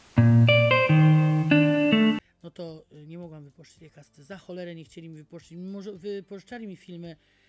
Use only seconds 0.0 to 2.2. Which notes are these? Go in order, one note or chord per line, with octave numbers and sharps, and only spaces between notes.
A#2
D5
C5
D#3
D4
A3